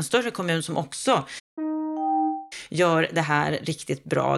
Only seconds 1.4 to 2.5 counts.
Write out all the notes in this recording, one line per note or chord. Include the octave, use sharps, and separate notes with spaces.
D#4
G5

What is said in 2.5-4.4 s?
gör det här riktigt bra.